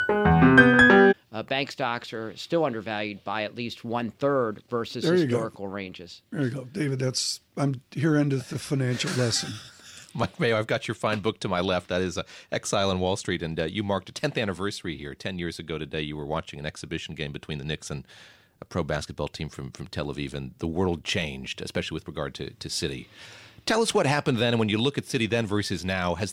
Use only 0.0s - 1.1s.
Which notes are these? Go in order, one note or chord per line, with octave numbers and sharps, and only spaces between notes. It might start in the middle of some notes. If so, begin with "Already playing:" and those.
Already playing: F#6
G#3
E2
C3
B3 G6
B3
G#6
G3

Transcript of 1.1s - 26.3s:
Uh, bank stocks are still undervalued by at least one third versus historical go. ranges. There you go, David. That's I'm here endeth the financial lesson. Mike Mayo, I've got your fine book to my left. That is uh, Exile on Wall Street, and uh, you marked a 10th anniversary here. Ten years ago today, you were watching an exhibition game between the Knicks and a pro basketball team from, from Tel Aviv, and the world changed, especially with regard to, to Citi. Tell us what happened then, and when you look at Citi then versus now, has